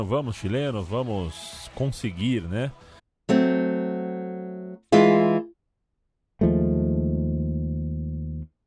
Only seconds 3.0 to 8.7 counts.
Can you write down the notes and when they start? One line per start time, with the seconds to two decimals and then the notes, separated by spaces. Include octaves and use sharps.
3.29 F#3 A3 C4
4.92 E3 G#3 E4 F4
6.41 D#2 F3 G#3 A3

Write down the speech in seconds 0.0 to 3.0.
Vamos, chileno, vamos conseguir, né?